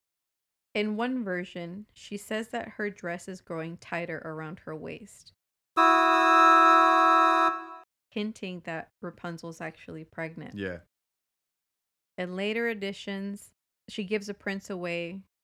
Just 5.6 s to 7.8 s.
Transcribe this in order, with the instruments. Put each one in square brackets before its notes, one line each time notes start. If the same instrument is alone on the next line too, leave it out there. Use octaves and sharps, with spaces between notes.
[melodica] E4 F#4 D#6 E6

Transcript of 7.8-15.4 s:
hinting that Rapunzel's actually pregnant. Yeah. In later editions, she gives a prince away